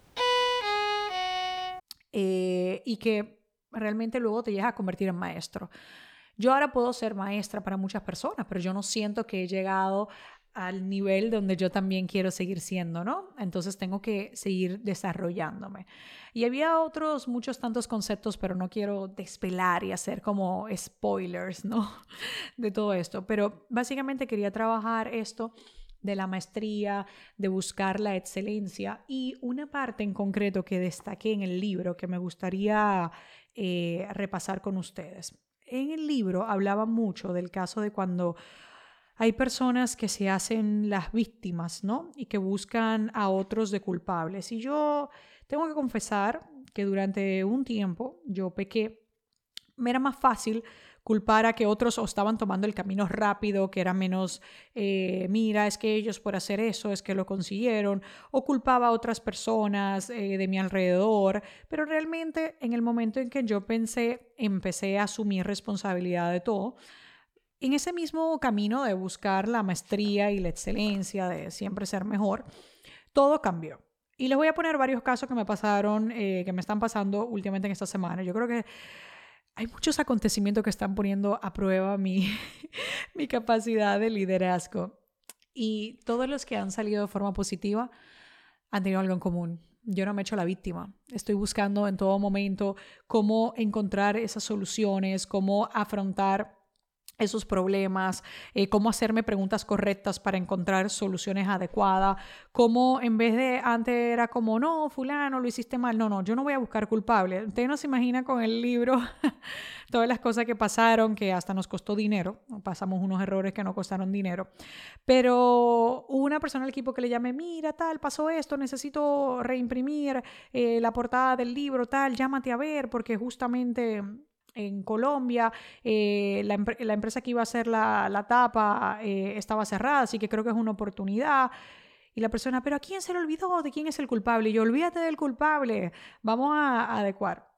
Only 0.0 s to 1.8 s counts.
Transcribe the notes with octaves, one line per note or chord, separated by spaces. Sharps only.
B4
G#4
F#4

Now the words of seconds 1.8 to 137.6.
eh, y que realmente luego te llegas a convertir en maestro. Yo ahora puedo ser maestra para muchas personas, pero yo no siento que he llegado al nivel donde yo también quiero seguir siendo, ¿no? Entonces tengo que seguir desarrollándome. Y había otros, muchos tantos conceptos, pero no quiero despelar y hacer como spoilers, ¿no? De todo esto. Pero básicamente quería trabajar esto de la maestría, de buscar la excelencia y una parte en concreto que destaqué en el libro que me gustaría eh, repasar con ustedes en el libro hablaba mucho del caso de cuando hay personas que se hacen las víctimas, ¿no? Y que buscan a otros de culpables. Y yo tengo que confesar que durante un tiempo yo pequé, me era más fácil culpar a que otros estaban tomando el camino rápido, que era menos, eh, mira, es que ellos por hacer eso es que lo consiguieron, o culpaba a otras personas eh, de mi alrededor, pero realmente en el momento en que yo pensé, empecé a asumir responsabilidad de todo, en ese mismo camino de buscar la maestría y la excelencia, de siempre ser mejor, todo cambió. Y les voy a poner varios casos que me pasaron, eh, que me están pasando últimamente en esta semana. Yo creo que hay muchos acontecimientos que están poniendo a prueba mi, mi capacidad de liderazgo. Y todos los que han salido de forma positiva han tenido algo en común. yo no me echo la víctima. Estoy buscando en todo momento cómo encontrar esas soluciones, cómo afrontar esos problemas, eh, cómo hacerme preguntas correctas para encontrar soluciones adecuadas, cómo en vez de antes era como, no, fulano, lo hiciste mal, no, no, yo no voy a buscar culpable. Usted no se imagina con el libro todas las cosas que pasaron, que hasta nos costó dinero, pasamos unos errores que no costaron dinero, pero una persona del equipo que le llamé, mira, tal, pasó esto, necesito reimprimir eh, la portada del libro, tal, llámate a ver, porque justamente en Colombia, eh, la, empresa que iba a hacer la, tapa eh, estaba cerrada, así que creo que es una oportunidad. Y la persona, pero ¿a quién se le olvidó? ¿De quién es el culpable? Y yo, olvídate del culpable, vamos a, adecuar.